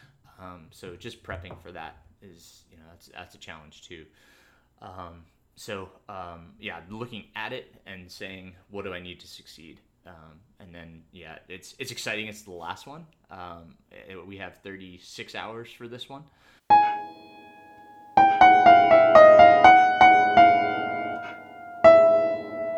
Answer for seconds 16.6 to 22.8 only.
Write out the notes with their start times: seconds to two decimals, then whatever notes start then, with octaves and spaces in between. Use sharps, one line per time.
16.70 G#5
18.17 G5
18.41 F#5
18.66 F5
18.91 E5
19.15 D#5
19.39 F5
19.64 F#5
20.01 F#5
20.37 F5
21.84 E5